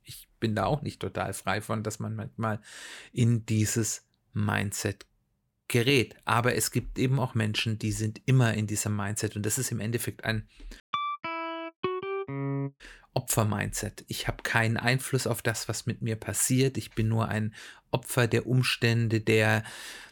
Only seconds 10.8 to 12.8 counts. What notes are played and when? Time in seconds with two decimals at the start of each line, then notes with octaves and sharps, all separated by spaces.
10.94 D6
11.24 E4
11.84 F#4
12.03 G4
12.28 C#3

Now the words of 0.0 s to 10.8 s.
Ich bin da auch nicht total frei von, dass man manchmal in dieses Mindset gerät. Aber es gibt eben auch Menschen, die sind immer in diesem Mindset und das ist im Endeffekt ein